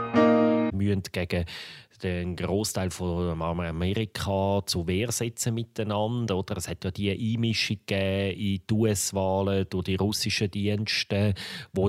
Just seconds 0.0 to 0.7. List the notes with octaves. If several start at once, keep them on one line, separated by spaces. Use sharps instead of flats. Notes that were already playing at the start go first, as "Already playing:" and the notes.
Already playing: A#2 A#3 D#6
A#2 A#3 D#4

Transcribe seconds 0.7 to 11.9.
gegen den Großteil von Amerika zu Wehr setzen miteinander. Oder es hat ja die Einmischung in die US-Wahlen durch die russischen Dienste, wo